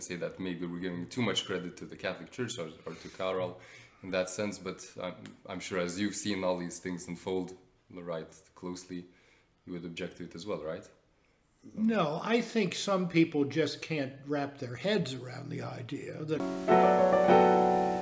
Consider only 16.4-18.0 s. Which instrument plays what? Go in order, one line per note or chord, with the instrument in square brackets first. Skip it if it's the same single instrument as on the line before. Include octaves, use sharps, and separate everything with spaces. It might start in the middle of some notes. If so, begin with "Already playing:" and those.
Already playing: [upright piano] F#3 C#4 E4
[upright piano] F#3 B3 F#4 A4 [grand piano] E5
[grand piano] D5
C#5
D5
F#5
[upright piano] F#3 B3 F#4 A4 [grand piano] G5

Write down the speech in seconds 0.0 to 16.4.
say that maybe we're giving too much credit to the Catholic Church or, or to Karol in that sense, but I'm, I'm sure as you've seen all these things unfold right closely, you would object to it as well, right? No, I think some people just can't wrap their heads around the idea that